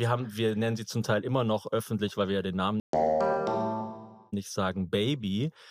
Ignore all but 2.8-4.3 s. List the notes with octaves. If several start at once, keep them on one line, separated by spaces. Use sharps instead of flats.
D#2
G3
A2